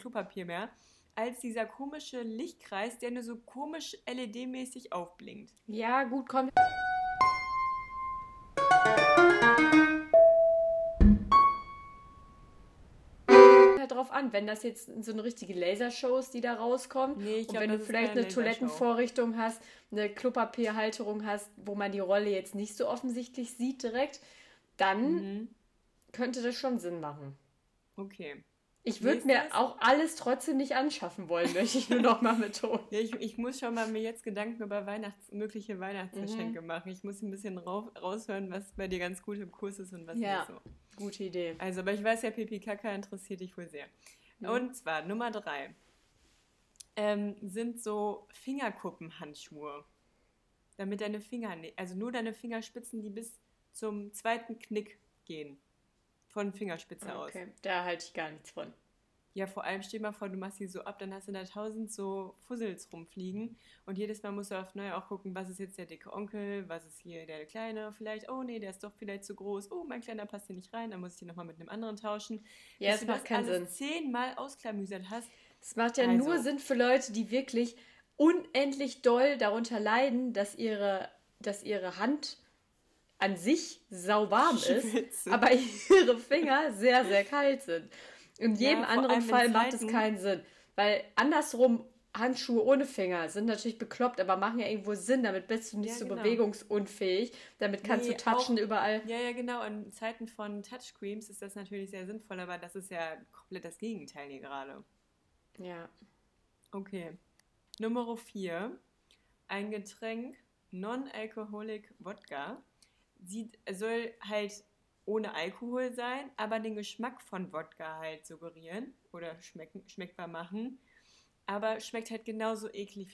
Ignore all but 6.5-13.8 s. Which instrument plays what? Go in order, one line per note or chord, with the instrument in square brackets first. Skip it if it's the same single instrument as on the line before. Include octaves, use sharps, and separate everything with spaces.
[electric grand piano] F#5
C6
[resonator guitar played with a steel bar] C#5
F#5
A3
D5
F4
G#4
A#3
D#4
D#4
[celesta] E5
[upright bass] G#3
[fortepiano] C#6
[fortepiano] B3 C4 B4 [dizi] G4